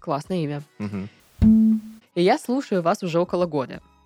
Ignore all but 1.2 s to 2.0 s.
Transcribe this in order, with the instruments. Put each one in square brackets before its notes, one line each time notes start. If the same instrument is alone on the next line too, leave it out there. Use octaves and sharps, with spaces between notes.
[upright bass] A3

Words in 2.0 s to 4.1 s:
И я слушаю вас уже около года.